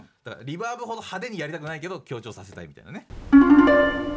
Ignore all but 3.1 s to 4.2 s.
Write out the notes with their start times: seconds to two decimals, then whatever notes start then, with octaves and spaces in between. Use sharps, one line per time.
3.33 C#4
3.41 F4
3.50 D4
3.58 F4
3.67 D5